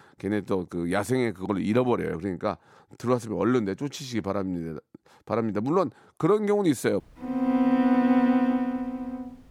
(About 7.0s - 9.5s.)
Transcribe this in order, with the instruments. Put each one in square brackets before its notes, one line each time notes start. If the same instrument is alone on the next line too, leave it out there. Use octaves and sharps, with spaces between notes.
[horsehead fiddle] B3 C4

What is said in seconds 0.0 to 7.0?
걔네 또 그 야생의 그걸 잃어버려요. 그러니까 들어왔으면 얼른 내쫓으시기 바랍니다. 바랍니다. 물론 그런 경우는 있어요.